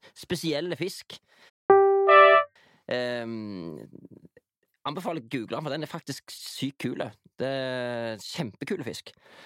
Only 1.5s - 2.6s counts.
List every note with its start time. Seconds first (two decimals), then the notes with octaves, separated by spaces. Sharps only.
1.70 G4
2.08 D5 E5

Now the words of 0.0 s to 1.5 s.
spesiell fisk.